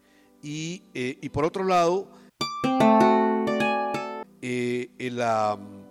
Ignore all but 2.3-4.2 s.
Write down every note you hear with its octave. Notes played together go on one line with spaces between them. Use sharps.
D6
C4
A3
F#4
D5
G#5
A4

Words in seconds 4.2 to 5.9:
eh, el,